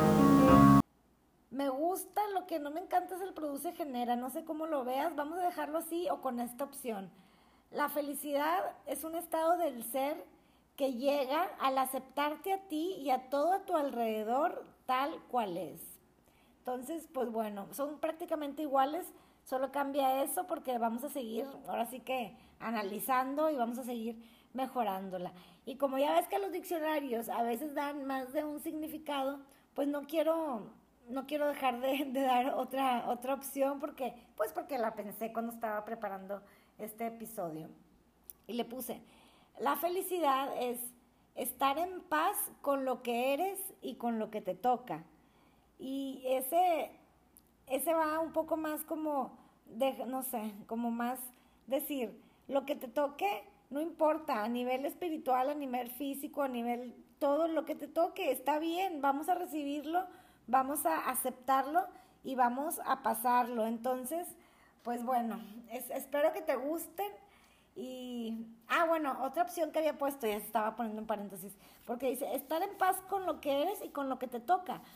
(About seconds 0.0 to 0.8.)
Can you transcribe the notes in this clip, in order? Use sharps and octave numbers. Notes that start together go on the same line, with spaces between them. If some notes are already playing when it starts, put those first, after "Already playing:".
Already playing: F2 D#3 G#3 D#4
C#4
C#4
C4
C#2 C#3 G#3 C#4